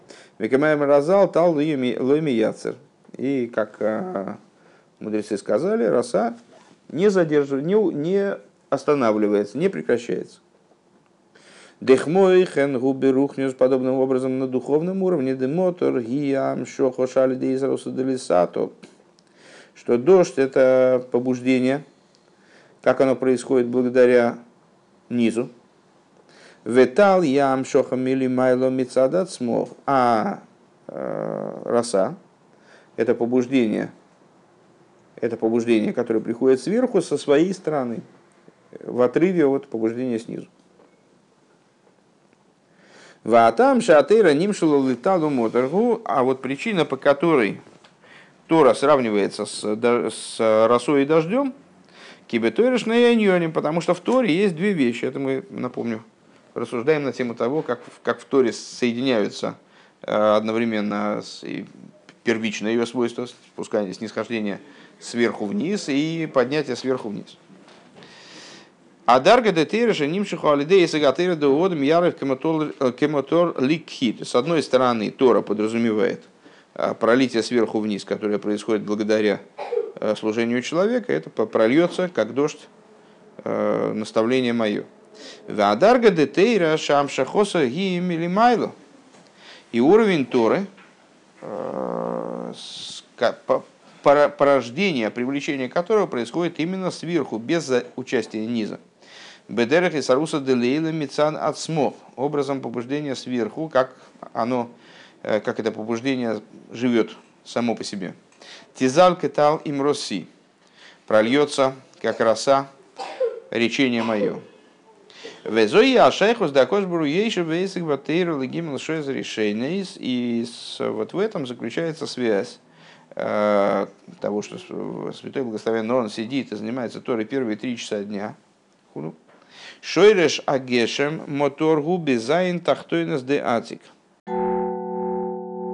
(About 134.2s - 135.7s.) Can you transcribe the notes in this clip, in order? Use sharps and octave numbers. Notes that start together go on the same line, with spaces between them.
F#3 A3 F#4 B4 G5 A5